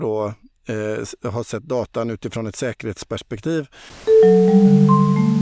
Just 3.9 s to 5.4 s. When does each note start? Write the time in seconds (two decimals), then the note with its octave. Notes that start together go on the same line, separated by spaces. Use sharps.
4.07 A4
4.23 F#3
4.48 G3
4.65 D3
4.89 C6
5.16 A3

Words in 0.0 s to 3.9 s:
då eh, har sett datan utifrån ett säkerhetsperspektiv